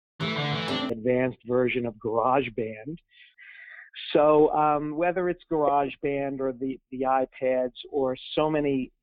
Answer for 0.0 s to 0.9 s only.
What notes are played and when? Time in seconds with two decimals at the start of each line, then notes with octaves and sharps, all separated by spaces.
0.21 E3 A3
0.37 D3
0.53 E3
0.68 C4 D4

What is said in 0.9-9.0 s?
advanced version of garageband. So um, whether it's garageband or the the ipads or so many